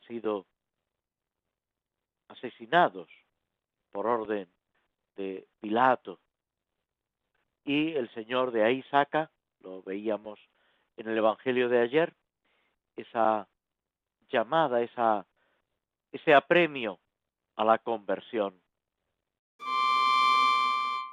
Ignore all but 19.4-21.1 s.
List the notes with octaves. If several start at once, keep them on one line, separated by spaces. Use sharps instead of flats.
C6 D6